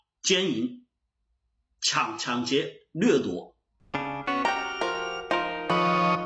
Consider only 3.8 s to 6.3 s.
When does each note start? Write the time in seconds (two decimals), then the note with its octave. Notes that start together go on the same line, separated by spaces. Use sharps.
3.95 C#3 D4
4.27 B3 C#4 F#4
4.45 F#4 G4 G5 A#5 F6
4.81 F3 A#4
5.31 F3 D#4 A#4
5.70 D#3 F3 A4 B4 C#5 D#5 B5